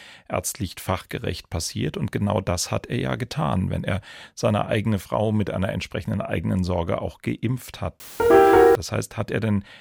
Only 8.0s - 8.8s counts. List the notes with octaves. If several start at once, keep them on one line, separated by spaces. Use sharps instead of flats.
A#4
E4 G4
F#4 A#4